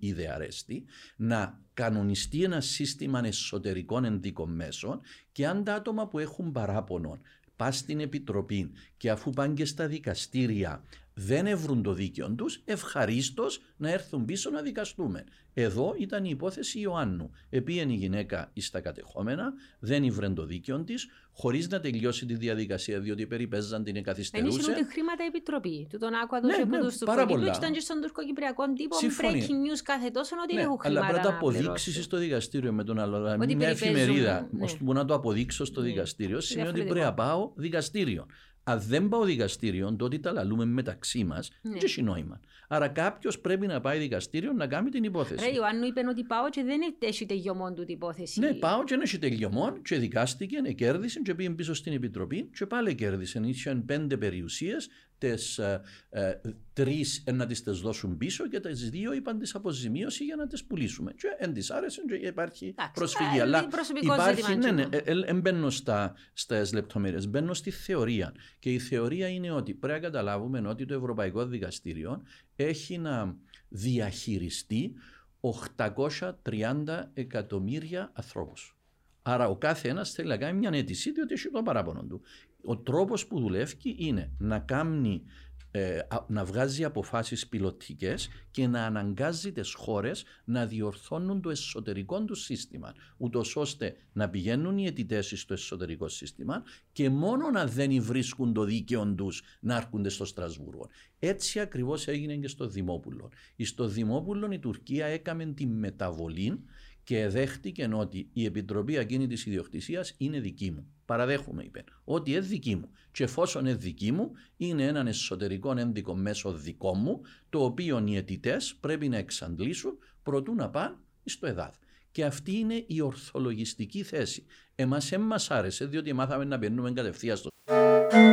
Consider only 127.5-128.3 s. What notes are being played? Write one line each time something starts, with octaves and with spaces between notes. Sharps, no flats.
C#3 B3 A4 D#5
A3 B4 D#5 F5